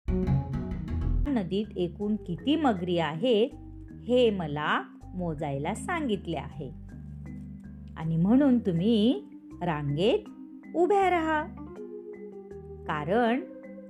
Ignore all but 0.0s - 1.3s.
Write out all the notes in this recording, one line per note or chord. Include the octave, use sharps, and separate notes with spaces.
F#3
F2 C#3
G1 F#2
D#3
E2
E1 D3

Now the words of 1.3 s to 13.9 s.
नदीत एकूण किती मगरी आहेत हे मला मोजायला सांगितले आहे. आणि म्हणून तुम्ही रांगेत उभ्या राहा. कारण